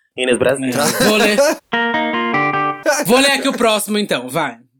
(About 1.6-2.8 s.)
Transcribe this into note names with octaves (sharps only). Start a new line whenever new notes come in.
A#3 A#4
A#3 D#4
A#3 F4
D3 G4
D3 G4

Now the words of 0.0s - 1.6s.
Inês Brasil. É. Vou, ler,